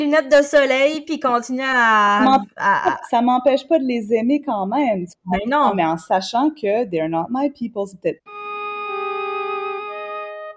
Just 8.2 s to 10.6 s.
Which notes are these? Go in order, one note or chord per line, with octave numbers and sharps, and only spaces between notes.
G#4 D#6
G4
D#5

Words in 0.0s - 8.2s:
lunettes de soleil puis continue à, Ça m'empêche pas de les aimer quand même. Ben non. Mais en sachant que they're not my people, c'est peut-être